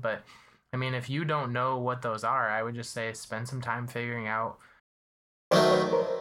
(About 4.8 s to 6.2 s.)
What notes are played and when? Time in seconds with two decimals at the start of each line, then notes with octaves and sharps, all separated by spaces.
5.51 D#3 F#3 A3 C5 D5
5.72 B4 C#5
5.93 A#4 C5